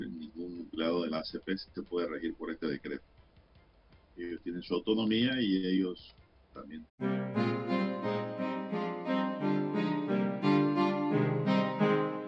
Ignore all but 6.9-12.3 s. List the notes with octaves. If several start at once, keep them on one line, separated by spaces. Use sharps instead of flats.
C3 G3 A#3
A#2 G#3 C4 F4
G3 C4 F4
A#2 G#3 C4 D#4
G3 C4 D#4
F3 G#3 D4 F4
G3 C4 D#4
D3 G3 D4 F4
D3 F3 G#3 D#4
C3 G3 A#3
D3 G3 D4 F4
G3 D4 F4
C3 D#3 G#3
G3 C4 D#4
D#3 G#3 C4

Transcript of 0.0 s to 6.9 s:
ningún empleado de la ACP se puede regir por este decreto. Ellos tienen su autonomía y ellos también